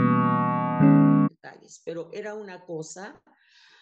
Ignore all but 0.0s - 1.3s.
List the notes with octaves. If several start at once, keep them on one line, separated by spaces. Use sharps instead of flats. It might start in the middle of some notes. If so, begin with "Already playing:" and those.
Already playing: B2 E3 G3 A#3 C#4
D#3 G#3 C#4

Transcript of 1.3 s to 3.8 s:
detalles, pero era una cosa